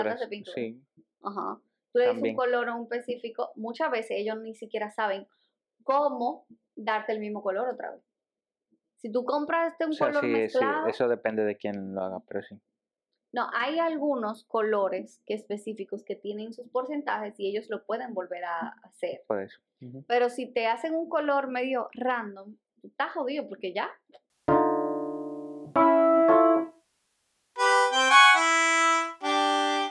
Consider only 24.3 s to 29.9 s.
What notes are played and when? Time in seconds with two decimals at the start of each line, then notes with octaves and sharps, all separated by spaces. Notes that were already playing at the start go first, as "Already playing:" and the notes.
24.48 D3 D#4 F4
25.76 C#4 E4
26.28 F4 A4 C#5
27.58 G4 B4
27.92 C4 G5
28.10 F#5 G#5 C#6
28.35 E4
29.23 D4 G4